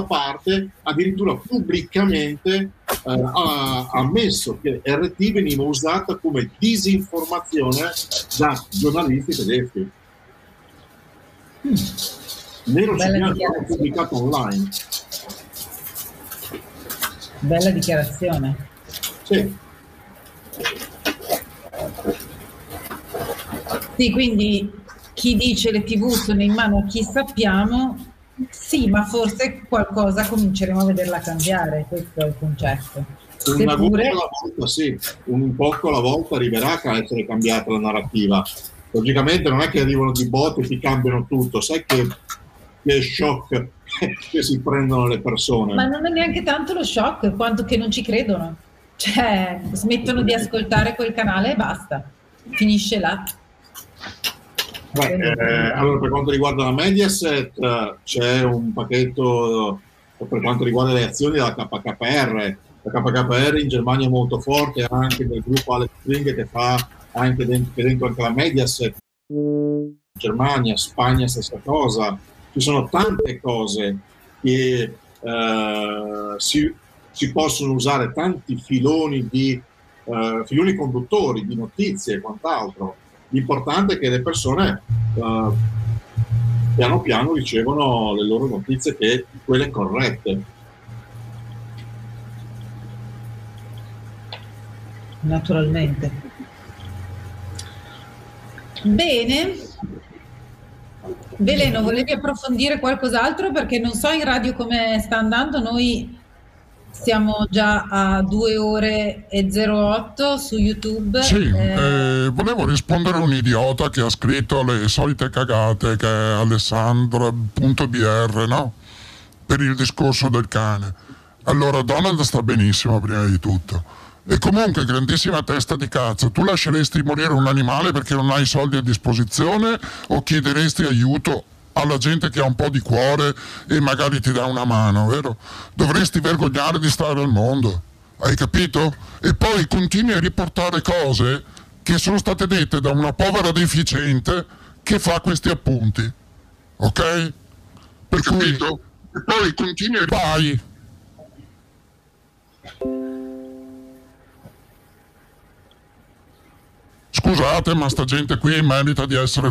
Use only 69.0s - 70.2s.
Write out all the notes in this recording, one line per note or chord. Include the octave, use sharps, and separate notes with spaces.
D3